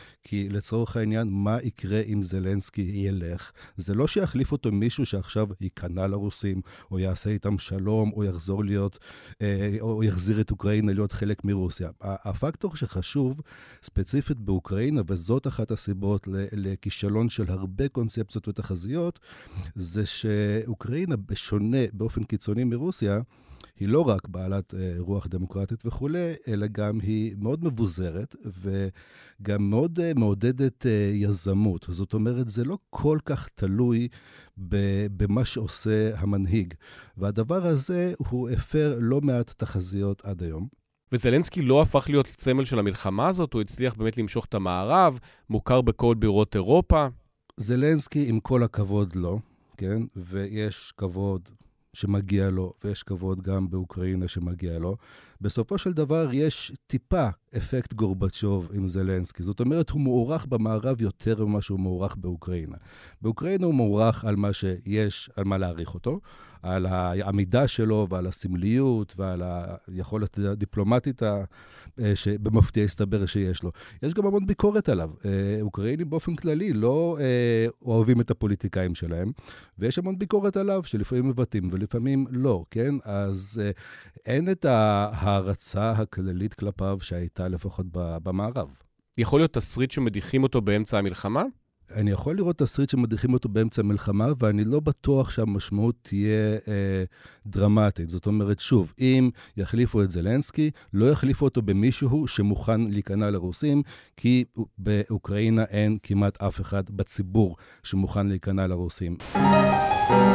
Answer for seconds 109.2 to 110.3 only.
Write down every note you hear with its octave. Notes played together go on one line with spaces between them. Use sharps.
C#3 G3 G#5
A#5
D#5
D#5
G5
G#5
B2 G3 A#5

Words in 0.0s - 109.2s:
כי לצורך העניין, מה יקרה אם זלנסקי ילך? זה לא שיחליף אותו מישהו שעכשיו ייכנע לרוסים, או יעשה איתם שלום, או יחזור להיות, אה, או יחזיר את אוקראינה להיות חלק מרוסיה. הפקטור שחשוב, ספציפית באוקראינה, וזאת אחת הסיבות לכישלון של הרבה קונספציות ותחזיות, זה שאוקראינה, בשונה באופן קיצוני מרוסיה, היא לא רק בעלת אה, רוח דמוקרטית וכולי, אלא גם היא מאוד מבוזרת וגם מאוד אה, מעודדת אה, יזמות. זאת אומרת, זה לא כל כך תלוי במה שעושה המנהיג. והדבר הזה, הוא הפר לא מעט תחזיות עד היום. וזלנסקי לא הפך להיות סמל של המלחמה הזאת, הוא הצליח באמת למשוך את המערב, מוכר בכל בירות אירופה. זלנסקי, עם כל הכבוד לו, כן? ויש כבוד שמגיע לו, ויש כבוד גם באוקראינה שמגיע לו. בסופו של דבר יש טיפה אפקט גורבצ'וב עם זלנסקי. זאת אומרת, הוא מוערך במערב יותר ממה שהוא מוערך באוקראינה. באוקראינה הוא מוערך על מה שיש, על מה להעריך אותו, על העמידה שלו ועל הסמליות ועל היכולת הדיפלומטית אה, שבמפתיע הסתבר שיש לו. יש גם המון ביקורת עליו. אה, אוקראינים באופן כללי לא אה, אוהבים את הפוליטיקאים שלהם, ויש המון ביקורת עליו שלפעמים מבטאים ולפעמים לא, כן? אז אין את ההערצה הכללית כלפיו שהייתה לפחות במערב. יכול להיות תסריט שמדיחים אותו באמצע המלחמה? אני יכול לראות תסריט שמדיחים אותו באמצע המלחמה, ואני לא בטוח שהמשמעות תהיה אה, דרמטית. זאת אומרת, שוב, אם יחליפו את זלנסקי, לא יחליפו אותו במישהו שמוכן להיכנע לרוסים, כי באוקראינה אין כמעט אף אחד בציבור שמוכן להיכנע לרוסים.